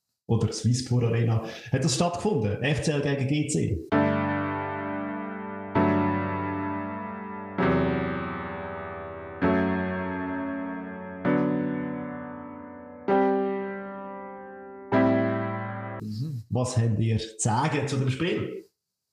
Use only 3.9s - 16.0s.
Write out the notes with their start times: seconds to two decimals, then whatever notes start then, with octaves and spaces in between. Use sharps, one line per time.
3.92 G2 D3 A3
5.75 G2 D3 F#3 A3
7.58 E2 C3 F#3
9.42 F#2 F#3 A3
11.25 D3 F#3 B3
13.08 G3 C4 G4
14.92 A2 G3 C4 E4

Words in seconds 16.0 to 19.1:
Mhm. Was habt ihr zu sagen zu dem Spiel?